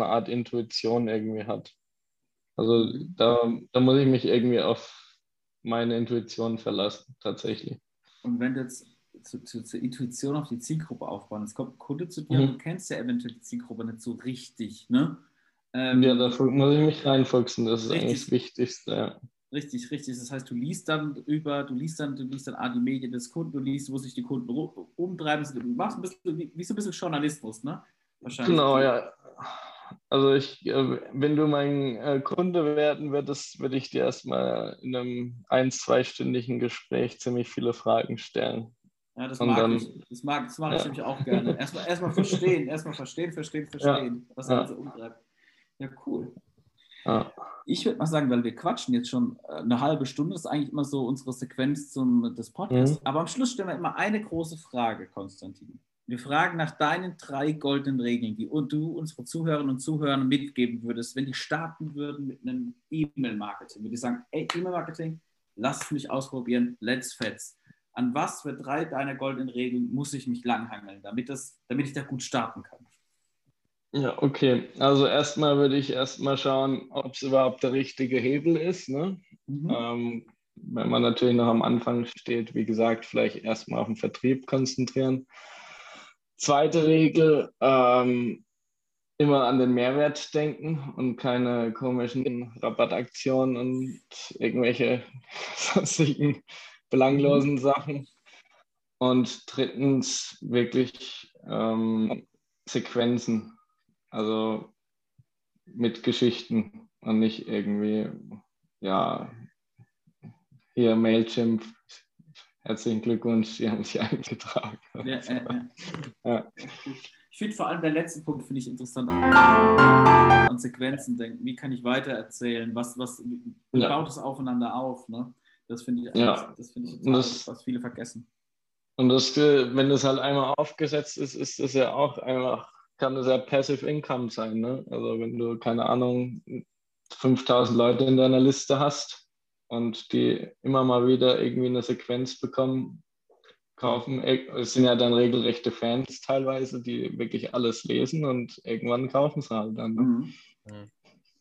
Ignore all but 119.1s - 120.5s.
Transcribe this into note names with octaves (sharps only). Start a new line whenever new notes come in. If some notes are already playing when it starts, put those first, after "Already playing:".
Already playing: F2
C4
F6
A5 D6
A3
C3 C6 F6
F2 A5 D6
G5